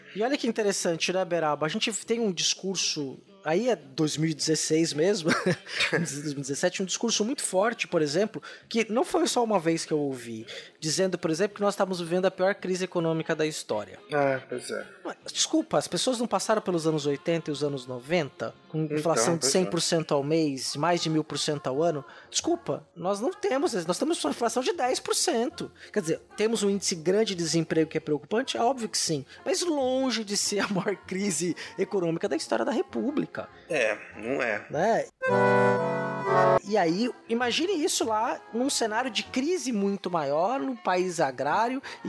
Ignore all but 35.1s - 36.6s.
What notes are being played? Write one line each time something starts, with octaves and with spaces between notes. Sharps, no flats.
C5
B2 G3 B4
C#3 F#3 A3
C#3 F#3 A3 G4
F#4